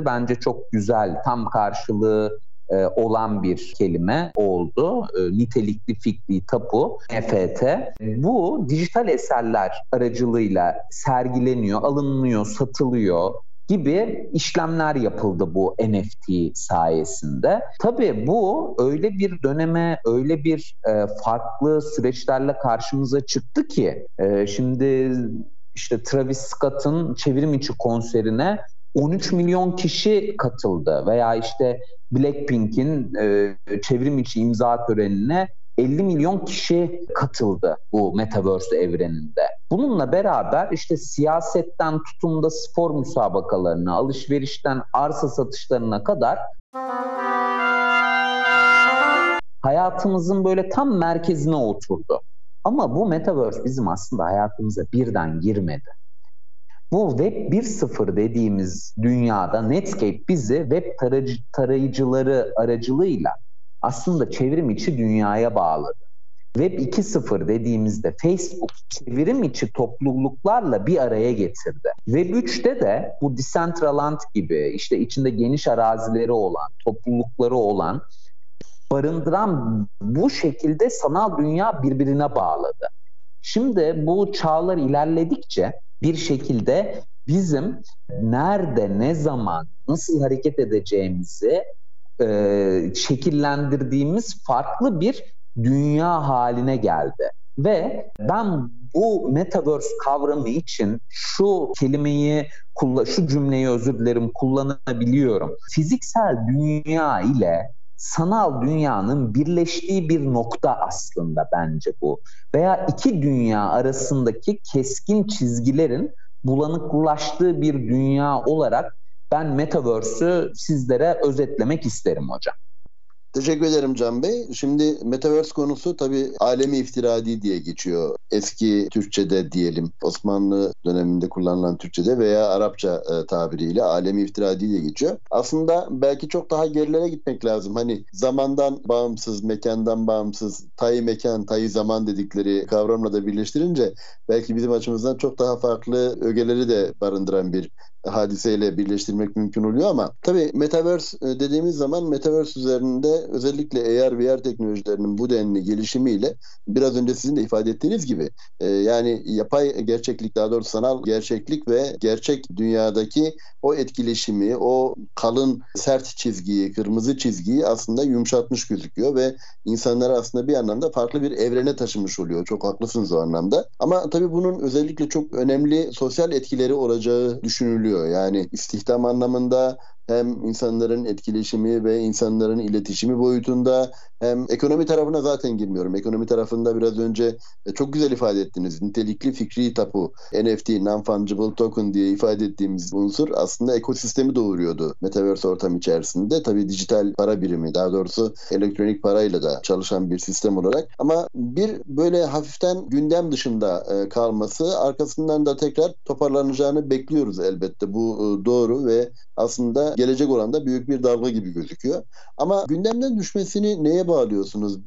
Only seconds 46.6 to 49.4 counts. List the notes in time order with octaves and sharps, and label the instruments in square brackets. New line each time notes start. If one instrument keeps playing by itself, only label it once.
[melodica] C4
B3
C4
[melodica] B3 [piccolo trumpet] G4
[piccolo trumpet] F5
G5
[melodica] B3 [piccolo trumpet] F5
[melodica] C4 [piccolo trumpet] F5
[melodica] D4
F4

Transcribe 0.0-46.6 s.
Bence çok güzel, tam karşılığı e, olan bir kelime oldu. E, nitelikli fikri tapu, NFT. Bu dijital eserler aracılığıyla sergileniyor, alınıyor, satılıyor gibi işlemler yapıldı bu NFT sayesinde. Tabii bu öyle bir döneme, öyle bir e, farklı süreçlerle karşımıza çıktı ki şimdi işte Travis Scott'ın çevrim içi konserine 13 milyon kişi katıldı veya işte Blackpink'in e, çevrim içi imza törenine 50 milyon kişi katıldı bu Metaverse evreninde. Bununla beraber işte siyasetten tutun da spor müsabakalarına, alışverişten arsa satışlarına kadar